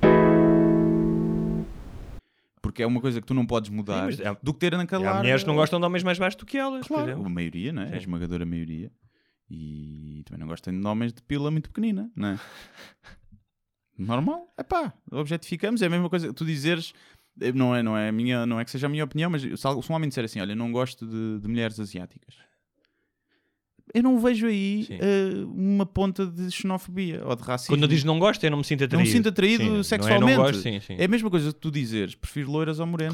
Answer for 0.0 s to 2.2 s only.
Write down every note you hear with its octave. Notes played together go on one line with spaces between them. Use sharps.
E3 A3 E4 F#4 G#4 D#5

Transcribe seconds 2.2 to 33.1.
porque é uma coisa que tu não podes mudar, Sim, é- do que ter na E calar. há mulheres que não gostam de homens mais baixos do que elas, Claro, a maioria, não é? Sim. A esmagadora maioria. E também não gostam de homens de pila muito pequenina, não é? Normal, é pá, objetificamos, é a mesma coisa tu dizeres, eh, não é, não, é minha, não é que seja a minha opinião, mas se um homem disser assim, olha, não gosto de, de mulheres asiáticas, eu não vejo aí eh, uma ponta de xenofobia ou de racismo. Quando eu diz não gosto, eu não me sinto Não atraído. me sinto atraído Sim, não é não sexualmente. gosto, sim, sim. É a mesma coisa que tu dizeres, prefiro loiras ou morenas.